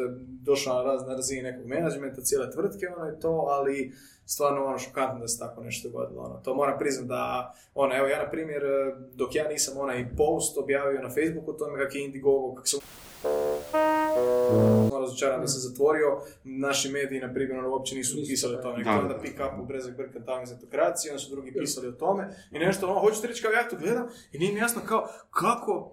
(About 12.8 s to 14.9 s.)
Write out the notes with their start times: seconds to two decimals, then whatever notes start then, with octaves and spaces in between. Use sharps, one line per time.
13.24 D2
13.74 D#4
14.16 B2
14.50 A2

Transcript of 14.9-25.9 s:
ono razočaran da se zatvorio, naši mediji, na primjer, ono, uopće nisu pisali o tome, da. onda pick up u Brezak Brkan tamo za autokraciju, onda su drugi pisali o tome i nešto, ono, hoćete reći kao ja to gledam i nije mi jasno kao kako